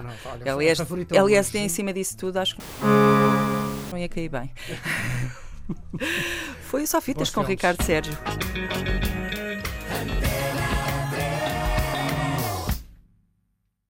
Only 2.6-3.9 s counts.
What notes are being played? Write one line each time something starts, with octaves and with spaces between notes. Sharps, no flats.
C#3 G#3 C5 D6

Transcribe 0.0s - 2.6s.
não, não, olha, LS, a favorita é o LSD em cima disso tudo, acho que